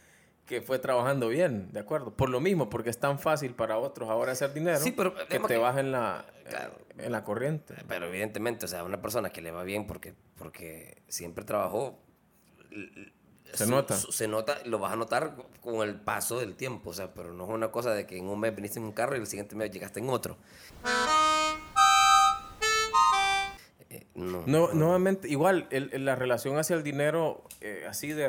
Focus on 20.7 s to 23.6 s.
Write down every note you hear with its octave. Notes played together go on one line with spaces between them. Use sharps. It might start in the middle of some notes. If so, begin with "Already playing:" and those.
A3 B3
D#4 D#5
G5 D#6 E6
A4
A#5 C6 D#6
G4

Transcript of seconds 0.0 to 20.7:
que fue trabajando bien, ¿de acuerdo? Por lo mismo, porque es tan fácil para otros ahora hacer dinero Sí, pero que te bajen la, Claro. en la corriente. Pero evidentemente, o sea, una persona que le va bien porque, porque siempre trabajó. Se su- nota. se nota, lo vas a notar con el paso del tiempo, o sea, pero no es una cosa de que en un mes viniste en un carro y el siguiente mes llegaste en otro.